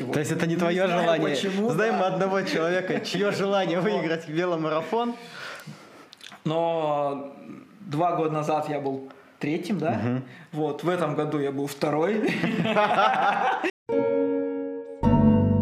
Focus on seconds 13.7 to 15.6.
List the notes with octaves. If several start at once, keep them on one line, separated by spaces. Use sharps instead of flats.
C#4 A#4
G1 A3 B4 A#5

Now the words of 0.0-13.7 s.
его. То есть это не твое не желание? Почему, Знаем да. одного человека, чье желание выиграть веломарафон. Но два года назад я был третьим, да? Угу. Вот, в этом году я был второй.